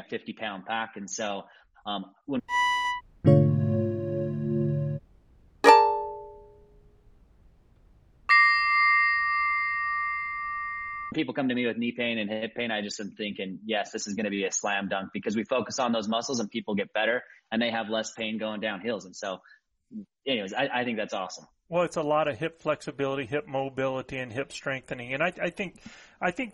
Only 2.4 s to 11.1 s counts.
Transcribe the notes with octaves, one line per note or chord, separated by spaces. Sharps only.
B5
G#2 B2 D3 A3 F4 C#5
G#4 A#4 D5 A5
D6 A#6 C7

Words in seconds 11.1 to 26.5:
people come to me with knee pain and hip pain, I just am thinking, yes, this is going to be a slam dunk because we focus on those muscles and people get better and they have less pain going down hills. And so, anyways, I, I think that's awesome. Well, it's a lot of hip flexibility, hip mobility, and hip strengthening. And I, I think, I think